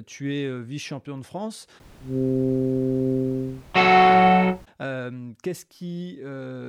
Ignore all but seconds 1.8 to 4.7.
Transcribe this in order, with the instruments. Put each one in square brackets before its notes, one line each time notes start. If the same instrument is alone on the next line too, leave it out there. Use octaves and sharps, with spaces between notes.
[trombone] C3
[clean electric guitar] F#3 F#4 A4 [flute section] F#5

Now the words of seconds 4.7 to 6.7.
Qu'est-ce qui